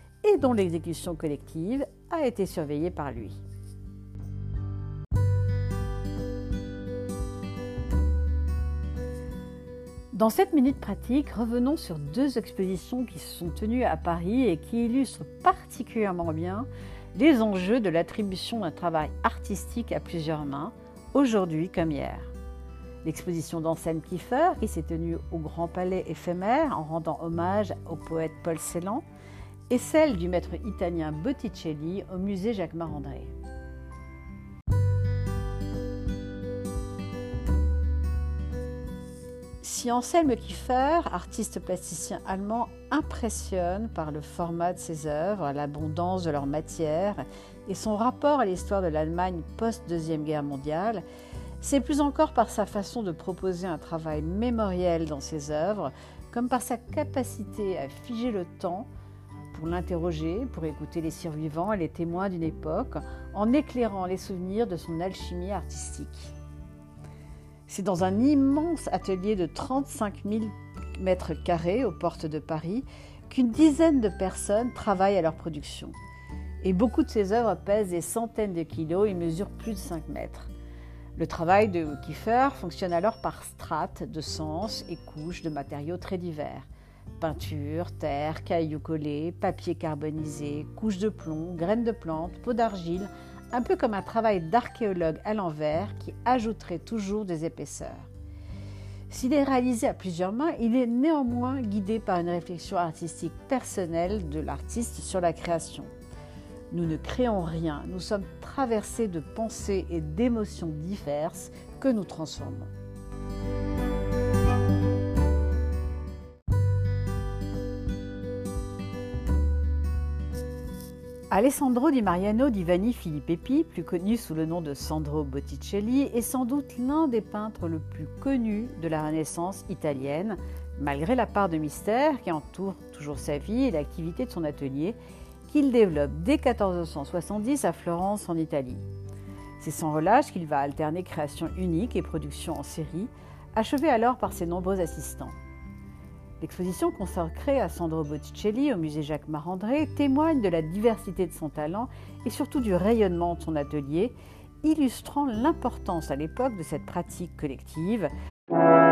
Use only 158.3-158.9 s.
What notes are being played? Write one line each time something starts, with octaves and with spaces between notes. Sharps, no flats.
C#2 C#3 E3 B3 E4